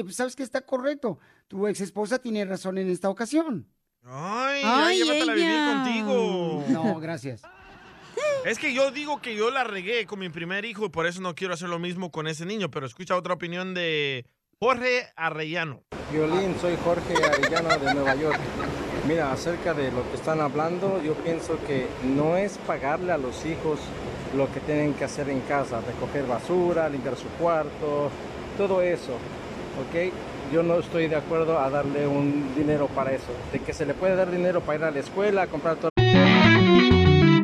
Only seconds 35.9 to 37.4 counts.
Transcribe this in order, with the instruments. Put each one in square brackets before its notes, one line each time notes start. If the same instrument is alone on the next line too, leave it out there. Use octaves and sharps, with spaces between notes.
[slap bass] A#2 [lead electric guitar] F#4
[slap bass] F#3 [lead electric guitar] C#4
[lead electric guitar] D4
[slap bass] A3 [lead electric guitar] D#4
[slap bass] A2 [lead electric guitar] E4
[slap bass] F#3 [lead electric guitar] F#4
[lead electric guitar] F4
[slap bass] B3 [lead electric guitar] F#4
[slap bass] F2 [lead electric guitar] F#4
[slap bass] D3 [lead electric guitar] F#4
[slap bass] G3 [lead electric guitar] E4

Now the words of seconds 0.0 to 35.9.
pues sabes que está correcto, tu ex esposa tiene razón en esta ocasión. Ay, Ay, ya llévatela a vivir contigo. No, gracias. Es que yo digo que yo la regué con mi primer hijo y por eso no quiero hacer lo mismo con ese niño, pero escucha otra opinión de Jorge Arrellano. Violín, soy Jorge Arellano de Nueva York. Mira, acerca de lo que están hablando, yo pienso que no es pagarle a los hijos lo que tienen que hacer en casa, recoger basura, limpiar su cuarto, todo eso, ¿ok? Yo no estoy de acuerdo a darle un dinero para eso. De que se le puede dar dinero para ir a la escuela, a comprar todo